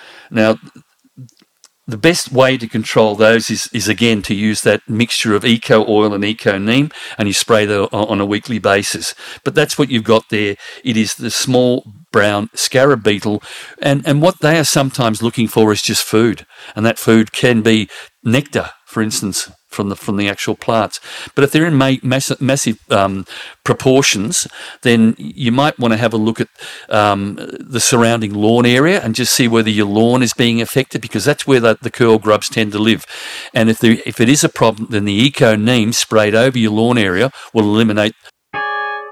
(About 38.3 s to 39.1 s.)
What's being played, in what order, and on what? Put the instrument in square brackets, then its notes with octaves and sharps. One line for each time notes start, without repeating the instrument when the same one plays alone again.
[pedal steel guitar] G#4 C#5 D5 [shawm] G#5